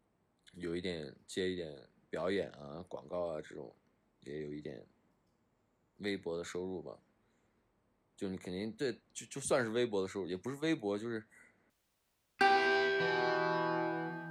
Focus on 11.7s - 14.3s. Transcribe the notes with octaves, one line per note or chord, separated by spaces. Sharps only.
B3 E4 G4 G6
B2 E3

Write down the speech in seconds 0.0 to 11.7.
有一点接一点表演啊、广告啊这种，也有一点微薄的收入吧。就你肯定对，就就算是微薄的收入，也不是微薄，就是